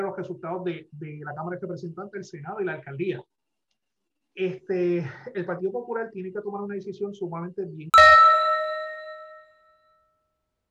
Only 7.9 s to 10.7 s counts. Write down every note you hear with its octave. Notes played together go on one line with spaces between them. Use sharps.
D#5 E6